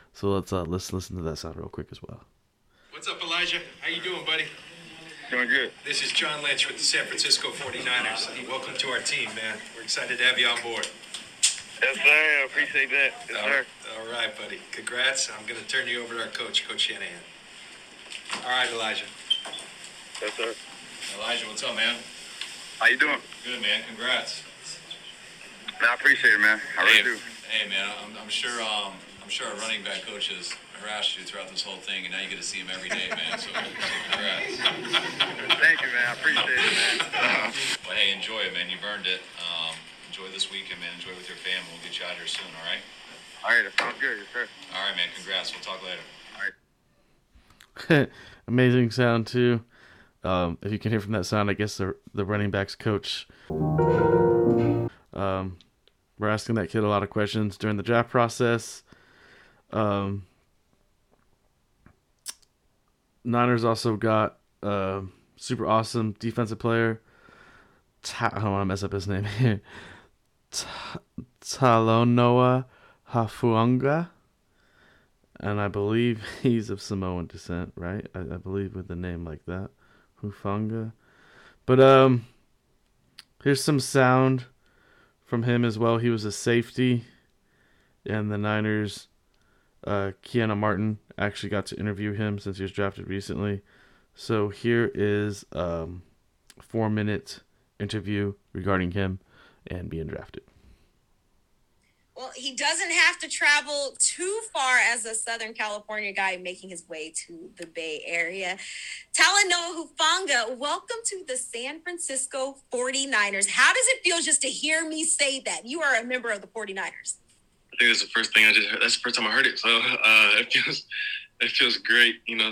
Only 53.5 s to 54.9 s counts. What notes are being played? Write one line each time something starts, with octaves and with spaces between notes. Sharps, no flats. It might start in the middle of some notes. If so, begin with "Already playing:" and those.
Already playing: D#2 F#3
D#3
F3 A#4
B4
A2 A#4
F3 A#4
F3
A#2
A#1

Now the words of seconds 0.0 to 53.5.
So let's uh, let's listen to that sound real quick as well. What's up, Elijah? How you doing, buddy? Doing good. This is John Lynch with the San Francisco 49ers. Welcome to our team, man. We're excited to have you on board. Yes, sir. I appreciate that. Yes, sir. All right, buddy. Congrats. I'm going to turn you over to our coach, Coach Shanahan. All right, Elijah. Yes, sir. Elijah, what's up, man? How you doing? Good, man. Congrats. Man, I appreciate it, man. I really do. hey, man. I'm, I'm sure. Um, I'm sure our running back coach has harassed you throughout this whole thing, and now you get to see him every day, man. So, congrats. Thank you, man. I appreciate it, man. Well, hey, enjoy it, man. You've earned it. Um, enjoy this weekend, man. Enjoy with your family. We'll get you out here soon, all right? All right, that sounds good. Yes, sir. All right, man. Congrats. We'll talk later. All right. Amazing sound too. Um, if you can hear from that sound, I guess the the running backs coach.